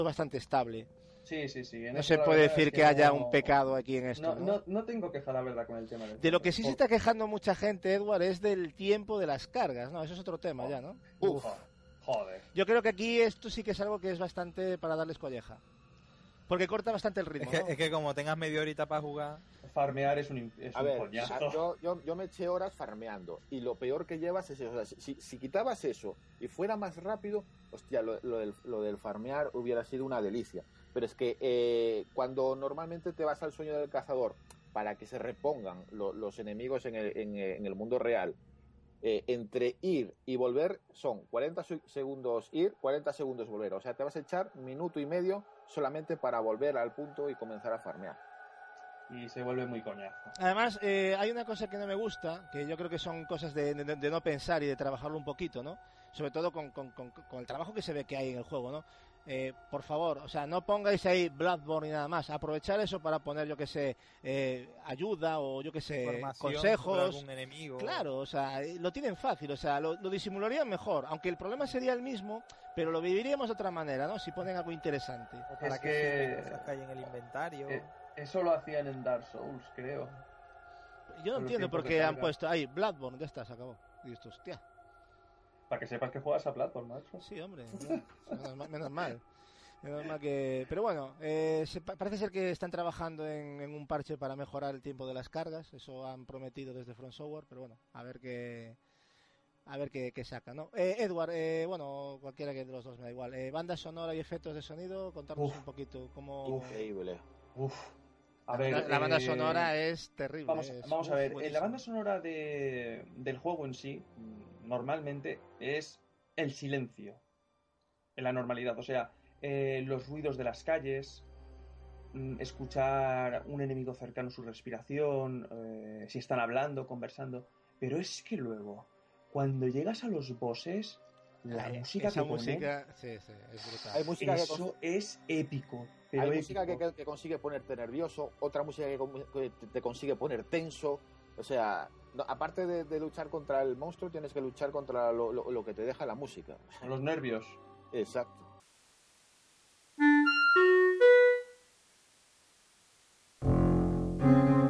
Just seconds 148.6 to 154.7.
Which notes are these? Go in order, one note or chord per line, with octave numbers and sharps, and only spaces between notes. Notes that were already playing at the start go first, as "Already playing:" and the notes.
D4
F6
F#4
B4
F1
C#3 C4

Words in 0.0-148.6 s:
bastante estable. Sí, sí, sí. en No se puede decir es que haya no- un pecado aquí en esto. No, ¿no? no, no tengo queja, la verdad, con el tema del De lo que sí se está quejando mucha gente, Edward, es del tiempo de las cargas. No, eso es otro tema ya, ¿no? Uf, joder. Yo creo que aquí esto sí que es algo que es bastante para darles colleja. Porque corta bastante el Es ritmo. que, ¿no? es que como tengas media horita para jugar, Farmear es un, es A un ver, coñazo. yo, yo, yo me eché horas farmeando y lo peor que llevas es eso. O sea, si, si quitabas eso y fuera más rápido, hostia, lo, lo del, lo del farmear hubiera sido una delicia. Pero es que eh, cuando normalmente te vas al sueño del cazador para que se repongan lo- los enemigos en el, en, en el mundo real, eh, entre ir y volver son 40 su- segundos ir, 40 segundos volver. O sea, te vas a echar minuto y medio solamente para volver al punto y comenzar a farmear. Y se vuelve muy coñazo. Además, eh, hay una cosa que no me gusta, que yo creo que son cosas de, de- de no pensar y de trabajarlo un poquito, ¿no? Sobre todo con, con- con- con el trabajo que se ve que hay en el juego, ¿no? Eh, por favor, o sea, no pongáis ahí Bloodborne y nada más. Aprovechar eso para poner, yo que sé, eh, ayuda o yo que sé, consejos. algún enemigo. Claro, o sea, eh, lo tienen fácil, o sea, lo, lo disimularían mejor, aunque el problema sería el mismo, pero lo viviríamos de otra manera, ¿no? Si ponen algo interesante. O para Es que, que- cosas que hay en el inventario. Eso lo hacían en Dark Souls, creo. Yo no entiendo por qué han puesto ahí Bloodborne, ya está, se acabó. Y esto, hostia. Para que sepas que juegas a Platform, macho. Sí, hombre, no, menos, mal, menos mal. Menos mal que... Pero bueno, eh, se pa- parece ser que están trabajando en, en un parche para mejorar el tiempo de las cargas. Eso han prometido desde Front Software, pero bueno, a ver qué... A ver qué, qué saca, ¿no? Eh, Edward, eh, bueno, cualquiera que de los dos me da igual. Eh, banda sonora y efectos de sonido, contarnos Uf. un poquito cómo... Increíble. Uf. A La, ver, la- la banda eh, sonora es terrible. Vamos, es- vamos a ver, eh, la banda sonora de, del juego en sí, mm, normalmente es el silencio. En la normalidad, o sea, eh, los ruidos de las calles, mm, escuchar un enemigo cercano su respiración, eh, si están hablando, conversando. Pero es que luego, cuando llegas a los bosses, la Eh, música esa que ponen, música, sí, sí, es brutal. Hay música que, eso es épico. Pero Hay música que, que- consigue ponerte nervioso, otra música que, te, te consigue poner tenso. O sea, no- aparte de, de luchar contra el monstruo, tienes que luchar contra lo, lo- lo que te deja la música. Los nervios. Exacto.